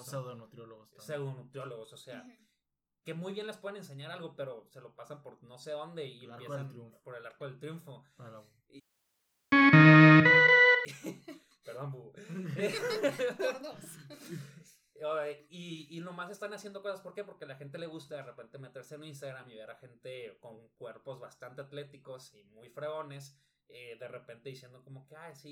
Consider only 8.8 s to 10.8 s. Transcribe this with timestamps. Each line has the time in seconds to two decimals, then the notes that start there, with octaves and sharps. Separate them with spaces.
9.52 C#4
9.73 D#3
10.25 B4
10.48 B4